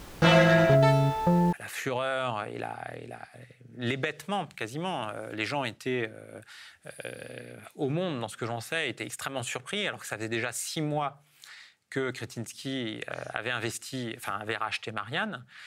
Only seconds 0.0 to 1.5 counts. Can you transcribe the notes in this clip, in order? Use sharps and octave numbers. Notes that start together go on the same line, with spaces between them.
G#2 E3 F3 E4
C#3
A4
F3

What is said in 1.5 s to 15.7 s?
fureur et l'hébêtement quasiment. Euh, les gens étaient au monde, dans ce que j'en sais, étaient extrêmement surpris, alors que ça faisait déjà six mois que Kretinsky avait investi, enfin avait racheté Marianne,